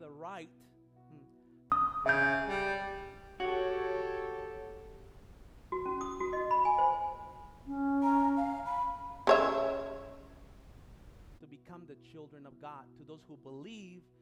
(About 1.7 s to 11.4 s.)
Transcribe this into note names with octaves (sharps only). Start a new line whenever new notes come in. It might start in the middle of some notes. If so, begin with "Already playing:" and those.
D#6
C#3 E5 G6
G3
F#4 G4 A4 C#5
F#4
C#4
D#6
F#4
D#5
B5
G#5
C5
C#4
A#5
F5
B5
C#3 C#5 E5